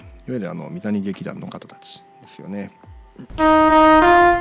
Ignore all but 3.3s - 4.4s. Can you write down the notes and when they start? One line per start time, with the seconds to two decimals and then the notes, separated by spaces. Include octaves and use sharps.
3.39 D#4
3.70 D#4
4.02 F4